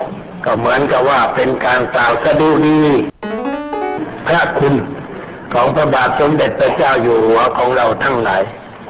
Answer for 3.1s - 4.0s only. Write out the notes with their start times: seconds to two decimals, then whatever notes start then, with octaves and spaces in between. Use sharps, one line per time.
3.23 G#3
3.30 A3
3.37 B3
3.45 C#4
3.52 D4
3.73 G#4
3.81 F#4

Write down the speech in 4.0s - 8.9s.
พระคุณของพระบาทสมเด็จพระเจ้าอยู่หัวของเราทั้งหลาย